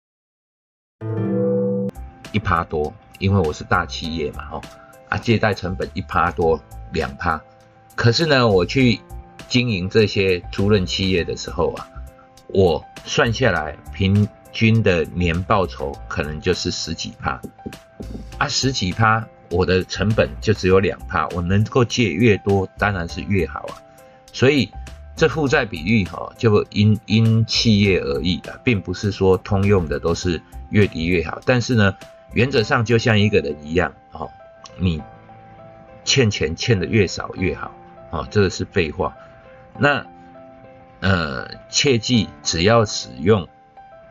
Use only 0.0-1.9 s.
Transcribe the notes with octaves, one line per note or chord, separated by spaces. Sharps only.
A2
A#2
G3
B2